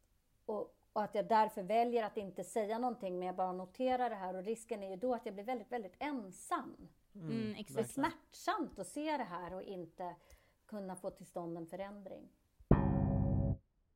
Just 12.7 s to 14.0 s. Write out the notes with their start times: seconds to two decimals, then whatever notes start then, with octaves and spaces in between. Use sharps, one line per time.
12.71 G1 C2 F#2 A2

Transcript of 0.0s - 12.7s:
och, och, att jag därför väljer att inte säga någonting men jag bara noterar det här och risken är ju då att jag blir väldigt, väldigt ensam. Mm, det är smärtsamt att se det här och inte kunna få till stånd en förändring.